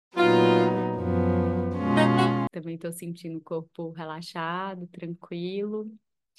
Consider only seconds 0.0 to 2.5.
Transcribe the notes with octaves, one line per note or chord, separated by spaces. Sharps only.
A#2 F#3 B3 D#4 F4
F#2 F3 B3
B2 G#3 C#4 F4
D#4
F#4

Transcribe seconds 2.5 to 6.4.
Também estou sentindo o corpo relaxado, tranquilo